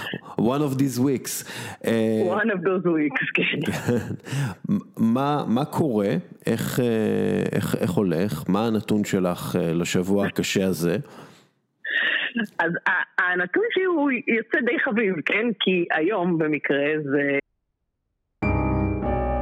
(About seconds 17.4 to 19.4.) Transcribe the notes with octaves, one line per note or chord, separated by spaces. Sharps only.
C2 G2 D#4 G#4 D7
B1 D5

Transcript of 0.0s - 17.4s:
one of these weeks. אה, one of those weeks, כן. מה, מה קורה? איך, אה, איך, איך הולך? מה הנתון שלך אה, לשבוע הקשה הזה? אז הנתון שלי הוא יוצא די חביב, כן? כי היום במקרה זה